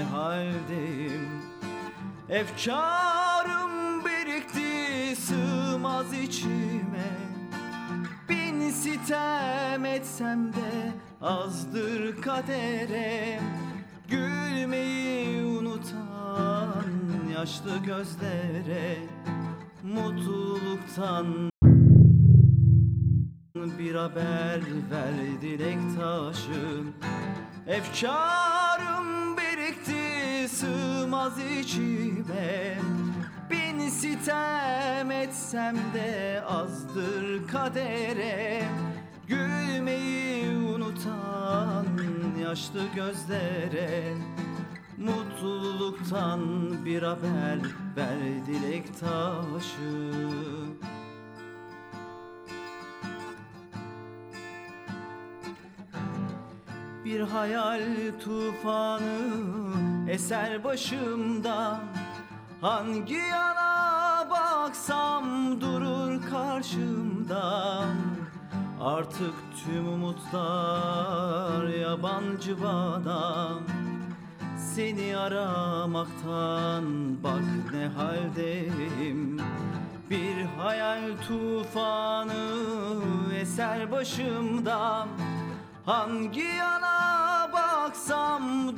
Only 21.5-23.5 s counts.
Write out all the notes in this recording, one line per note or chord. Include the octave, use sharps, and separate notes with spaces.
F2 A2 C3 E3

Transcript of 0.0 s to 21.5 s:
haldeyim. Efkarım birikti sığmaz içime Bin sitem etsem de azdır kaderem Gülmeyi unutan yaşlı gözlere Mutluluktan